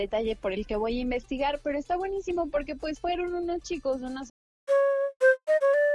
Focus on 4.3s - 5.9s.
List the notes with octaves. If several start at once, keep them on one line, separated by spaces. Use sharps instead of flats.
C#5
C5
D#5
C#5
D5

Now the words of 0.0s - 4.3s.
detalle por el que voy a investigar, pero está buenísimo porque pues fueron unos chicos, unos